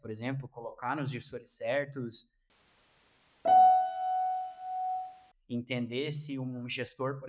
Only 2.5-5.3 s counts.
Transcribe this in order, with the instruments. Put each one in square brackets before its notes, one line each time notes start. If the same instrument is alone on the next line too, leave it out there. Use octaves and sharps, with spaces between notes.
[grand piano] E5 F#5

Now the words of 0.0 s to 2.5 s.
por exemplo, colocar nos gestores certos,